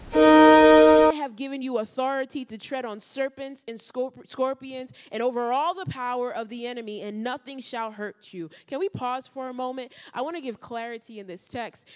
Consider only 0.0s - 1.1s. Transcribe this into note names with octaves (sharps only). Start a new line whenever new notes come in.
D#4 A#4